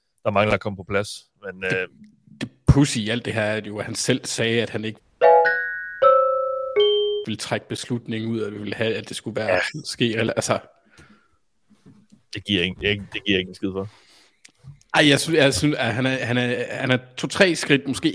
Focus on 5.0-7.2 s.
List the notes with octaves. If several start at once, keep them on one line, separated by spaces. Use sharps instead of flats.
B4 C#5 E5 F5 G#5
F#6 G#6 A#6
C5 C#5 E6
G#4 G7